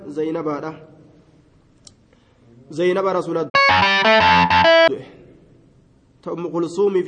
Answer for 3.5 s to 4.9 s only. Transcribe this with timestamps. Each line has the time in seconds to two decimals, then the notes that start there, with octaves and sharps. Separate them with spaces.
3.55 C#5
3.69 F#2
3.82 G3
4.05 A3
4.20 F2
4.50 F2
4.64 E4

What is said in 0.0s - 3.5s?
zaynabaadha. Zaynaba rasuulaa